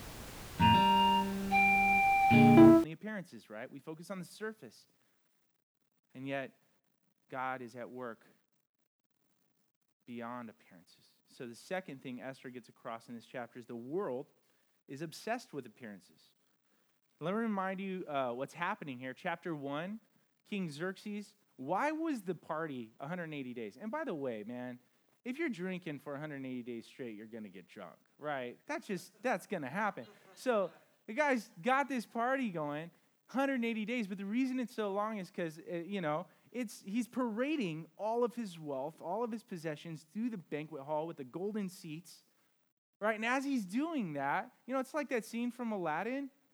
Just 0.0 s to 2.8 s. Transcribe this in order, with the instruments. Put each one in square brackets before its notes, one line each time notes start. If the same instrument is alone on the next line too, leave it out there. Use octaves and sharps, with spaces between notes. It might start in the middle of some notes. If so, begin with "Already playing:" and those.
[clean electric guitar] F2 A2 [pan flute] A#5
[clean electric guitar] G3
[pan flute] G5
[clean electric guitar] A#2 D3 G#3
[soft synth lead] E4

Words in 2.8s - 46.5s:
the appearances, right? We focus on the surface. And yet, God is at work beyond appearances. So, the second thing Esther gets across in this chapter is the world is obsessed with appearances. Let me remind you uh, what's happening here. Chapter 1, King Xerxes. Why was the party 180 days? And by the way, man, if you're drinking for 180 days straight, you're going to get drunk, right? That's just, that's going to happen. So the guy's got this party going 180 days, but the reason it's so long is because, uh, you know, it's, he's parading all of his wealth, all of his possessions through the banquet hall with the golden seats, right? And as he's doing that, you know, it's like that scene from Aladdin.